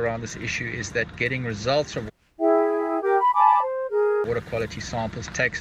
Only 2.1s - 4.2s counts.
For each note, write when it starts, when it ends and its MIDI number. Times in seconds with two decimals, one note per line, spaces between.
2.39 3.01 64
2.39 3.01 68
2.39 3.01 76
2.39 3.01 79
3.02 3.16 67
3.02 3.16 70
3.02 3.16 79
3.02 3.16 86
3.19 3.31 83
3.34 3.59 80
3.34 3.59 81
3.34 3.59 83
3.34 3.59 86
3.62 3.89 72
3.90 4.22 68
3.90 4.22 70